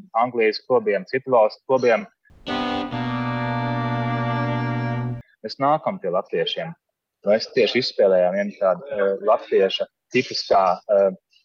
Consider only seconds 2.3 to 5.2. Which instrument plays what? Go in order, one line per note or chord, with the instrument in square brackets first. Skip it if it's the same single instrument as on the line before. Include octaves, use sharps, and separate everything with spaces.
[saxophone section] C3 B3 [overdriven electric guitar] D4 G4
[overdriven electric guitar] B2 [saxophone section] A#3 D4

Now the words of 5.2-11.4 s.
Mēs nākam pie latviešiem. Mēs tieši izspēlējām vienu tādu uh, latvieša tipiskā uh,